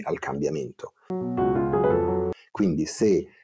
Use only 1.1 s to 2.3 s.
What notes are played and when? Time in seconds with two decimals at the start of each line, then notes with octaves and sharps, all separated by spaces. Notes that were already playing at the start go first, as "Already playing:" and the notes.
Already playing: F#3
1.21 B2
1.37 C#2 F#4
1.55 C#2 F4
1.73 F#3 G#4
1.84 B4
1.90 F2 A4
2.07 F#3